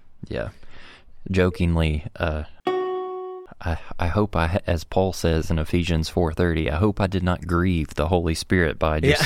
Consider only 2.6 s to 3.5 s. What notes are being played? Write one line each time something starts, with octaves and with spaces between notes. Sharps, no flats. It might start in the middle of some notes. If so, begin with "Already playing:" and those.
F#4